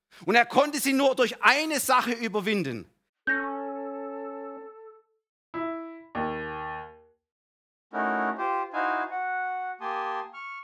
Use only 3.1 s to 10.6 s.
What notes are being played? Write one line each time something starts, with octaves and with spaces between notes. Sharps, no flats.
C#4 A4 G6 A#6
E4
D#2
A3 C#4 D#4 E4 F#4 A#4
F4 G4 C5
D#4 E4 F#4 C5 F5 G#5
F#4 F#5
A#3 G4 G#5 A5 C6 D#6
C#6 F6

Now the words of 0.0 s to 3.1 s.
Und er konnte sie nur durch eine Sache überwinden,